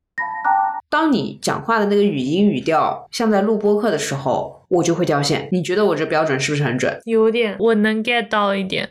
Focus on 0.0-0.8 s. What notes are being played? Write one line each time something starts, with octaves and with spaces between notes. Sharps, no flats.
F5 A5 B5 A#6
G5 A5 A#5 D6 F#6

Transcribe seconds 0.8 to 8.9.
当你讲话的那个语音语调像在录播课的时候，我就会掉线。你觉得我这标准是不是很准？有点，我能 get 到一点。